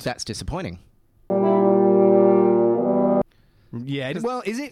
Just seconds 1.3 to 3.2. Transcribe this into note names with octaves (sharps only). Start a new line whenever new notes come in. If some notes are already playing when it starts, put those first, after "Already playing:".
Already playing: A#2 G3
E4
E2 B2 G3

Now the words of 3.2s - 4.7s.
Yeah, it- well, is it?